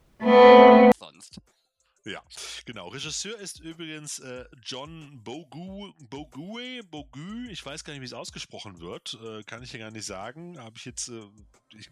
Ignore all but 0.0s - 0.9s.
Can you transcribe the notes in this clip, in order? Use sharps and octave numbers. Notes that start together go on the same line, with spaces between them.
A3 B3 C4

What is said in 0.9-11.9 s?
sonst. Ja, genau. Regisseur ist übrigens äh, John Bogu, Bogue, Bogu. Ich weiß gar nicht, wie es ausgesprochen wird. Äh, kann ich ja gar nicht sagen. Habe ich jetzt, äh, ich